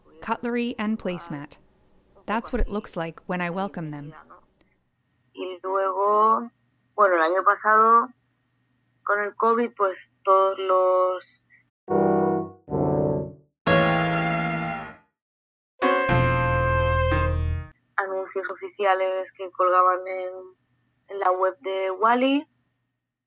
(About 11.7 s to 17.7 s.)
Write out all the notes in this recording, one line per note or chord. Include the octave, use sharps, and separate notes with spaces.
G2 E3 G3 F#4 A#4
C2 F#2 D3
A1 D#2 E3 G#3 C#5 F5
B3 C#4 F#4 C5
E1 F2
D#3